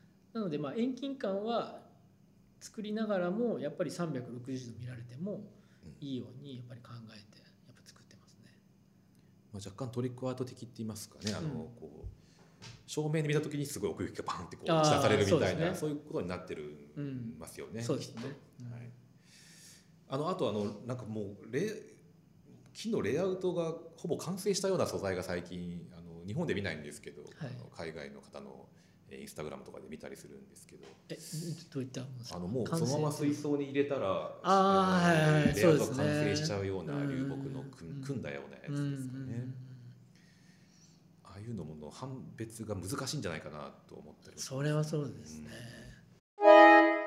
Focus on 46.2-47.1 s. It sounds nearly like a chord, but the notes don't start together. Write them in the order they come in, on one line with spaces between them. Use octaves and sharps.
G#4 E4 D#5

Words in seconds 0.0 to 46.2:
なのでまあ遠近感は 作りながらもやっぱり360度見られても いいようにやっぱり考えてやっぱ作ってますね。まあ、若干トリックアート的って言いますかね。あの、うんこう正面で見た時にすごい奥行きがバンってこう散らされるみたいなそうねいうことになってるうんますよね。そうですねはい。あのあとあのなんかもうレ木のレイアウトがほぼ完成したような素材が最近あの日本で見ないんですけど、はい海外の方の、えーインスタグラムとかで見たりするんですけど。えどういったあのもうそのまま水槽に入れたらあーえーはいはいはいレイアウト完成しちゃうようなうん。流木の組うん。組んだようなやつうんですかね。ああいうのもの判別が難しいんじゃないかなと思ったりそれはそうですね、